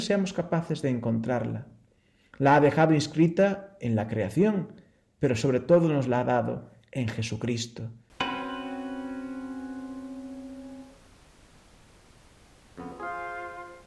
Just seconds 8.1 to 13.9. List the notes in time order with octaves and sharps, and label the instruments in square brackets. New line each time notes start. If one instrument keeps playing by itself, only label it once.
[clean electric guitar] C4 C#4 F#4 B4
[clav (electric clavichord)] F2 C#3 B3
[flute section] F4 C5 C6 [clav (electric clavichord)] G#4 F5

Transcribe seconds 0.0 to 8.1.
seamos capaces de encontrarla. La ha dejado inscrita en la creación, pero sobre todo nos la ha dado en Jesucristo,